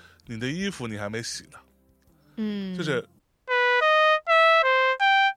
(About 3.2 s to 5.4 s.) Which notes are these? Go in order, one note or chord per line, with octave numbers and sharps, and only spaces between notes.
B4
D#5
E5
C5
G5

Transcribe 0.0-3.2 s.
：“你的衣服你还没洗呢。”嗯，就是